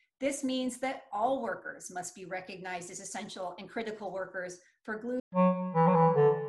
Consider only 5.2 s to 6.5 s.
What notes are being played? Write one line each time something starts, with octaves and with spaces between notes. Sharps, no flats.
F#3
E3
F#3
E3
D3